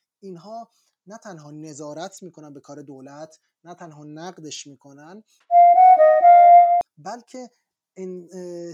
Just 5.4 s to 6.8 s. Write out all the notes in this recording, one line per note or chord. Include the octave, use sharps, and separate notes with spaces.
F5
F#5
D#5
F5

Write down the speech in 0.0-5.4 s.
اینها نه تنها نظارت می‌کنن به کار دولت نه تنها نقدش می‌کنن